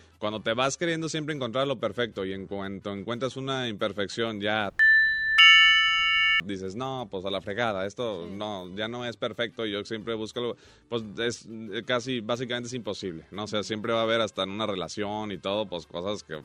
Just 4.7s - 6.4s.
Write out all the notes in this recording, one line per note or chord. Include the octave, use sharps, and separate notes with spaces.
A6
E6 C#7 F7 F#7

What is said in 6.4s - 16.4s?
dices, no, pues a la fregada, esto no, ya no es perfecto y yo siempre busco, lo- pues es eh, casi, básicamente es imposible, ¿no? O sea, siempre va a haber hasta en una relación y todo, pues cosas que